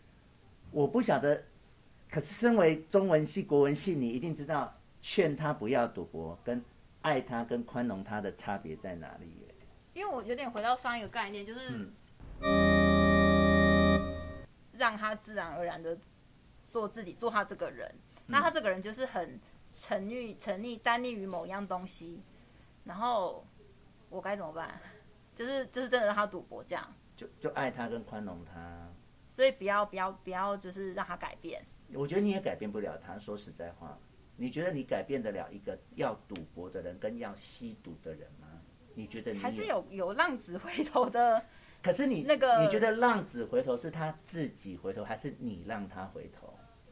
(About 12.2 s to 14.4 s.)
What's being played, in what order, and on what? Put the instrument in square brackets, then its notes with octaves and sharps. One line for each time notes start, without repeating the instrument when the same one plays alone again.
[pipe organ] E2 G3 C#4 D#5 D6 A#6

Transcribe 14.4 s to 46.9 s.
让他自然而然的做自己，做他这个人。嗯、那他这个人就是很沉溺、沉溺、单溺于某样东西，然后我该怎么办？就是就是真的让他赌博这样，就就爱他跟宽容他，所以不要不要不要，就是让他改变。我觉得你也改变不了他，说实在话。你觉得你改变得了一个要赌博的人跟要吸毒的人吗？你觉得你还是有有浪子回头的？可是你那个，你觉得浪子回头是他自己回头，还是你让他回头？